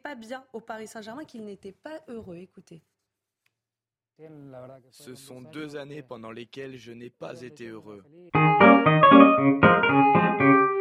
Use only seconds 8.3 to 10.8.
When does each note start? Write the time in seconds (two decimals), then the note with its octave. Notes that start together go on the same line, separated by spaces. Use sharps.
8.35 D#3 G#4
8.60 G3 A#3 C#4 A#4
8.86 D#3 D#5
9.03 C#5
9.11 G3 A#3 C#4
9.20 D#5
9.38 C#3
9.63 F3 G#3 C4 A#4
9.83 A#4
9.89 C#3 G#4
10.15 F3 G#3 C4
10.40 C#3 G4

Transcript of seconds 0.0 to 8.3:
pas bien au Paris Saint-Germain, qu'il n'était pas heureux. Écoutez. Ce sont deux années pendant lesquelles je n'ai pas été heureux.